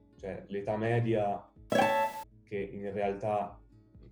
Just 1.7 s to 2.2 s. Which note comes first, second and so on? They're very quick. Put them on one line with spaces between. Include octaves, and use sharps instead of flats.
E5 C#5 G5 A5